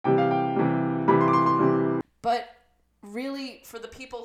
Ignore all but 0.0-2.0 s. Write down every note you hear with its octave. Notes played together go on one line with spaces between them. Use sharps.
C3 E3 G3 G5
F5
G5
C3 E3 G3
C3 E3 G3 B5
C6
D6
C6
C6
C3 E3 G3